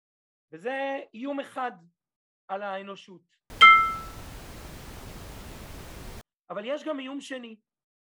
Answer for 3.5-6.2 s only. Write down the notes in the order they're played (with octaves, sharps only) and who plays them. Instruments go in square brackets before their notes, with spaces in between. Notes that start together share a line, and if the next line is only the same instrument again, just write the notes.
[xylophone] E6 C7 G7